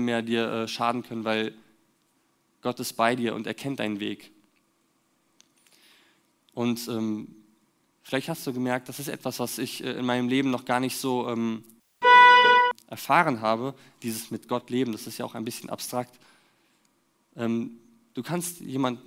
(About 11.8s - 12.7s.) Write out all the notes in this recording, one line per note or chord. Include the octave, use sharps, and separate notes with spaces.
B4